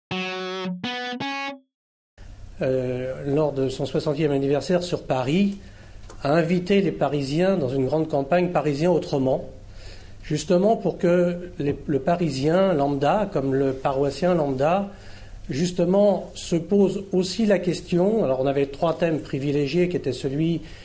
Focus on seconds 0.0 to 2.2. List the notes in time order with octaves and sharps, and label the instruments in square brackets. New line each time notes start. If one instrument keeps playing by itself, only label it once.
[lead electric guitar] F#3
B3
C#4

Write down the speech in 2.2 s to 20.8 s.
euh, lors de son 60e anniversaire sur Paris, a invité les Parisiens dans une grande campagne Parisien autrement, justement pour que le Parisien lambda, comme le paroissien lambda, justement, se pose aussi la question. Alors, on avait trois thèmes privilégiés qui étaient celui